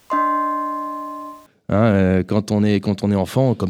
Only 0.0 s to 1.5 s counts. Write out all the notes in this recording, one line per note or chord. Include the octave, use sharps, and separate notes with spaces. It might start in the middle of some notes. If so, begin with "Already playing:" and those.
D4 D#5 C6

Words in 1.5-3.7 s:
Hein, quand, on est, quand on est enfant, comme